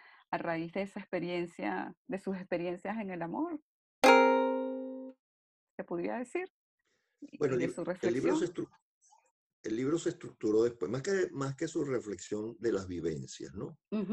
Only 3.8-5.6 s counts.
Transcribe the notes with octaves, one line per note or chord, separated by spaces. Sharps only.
C4 G#4 A#4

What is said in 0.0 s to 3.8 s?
a raíz de esa experiencia, de sus experiencias en el amor,